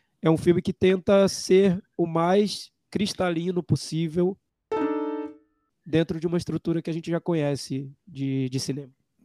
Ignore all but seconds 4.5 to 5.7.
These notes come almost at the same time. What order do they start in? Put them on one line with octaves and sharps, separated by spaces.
A4 D#4 D4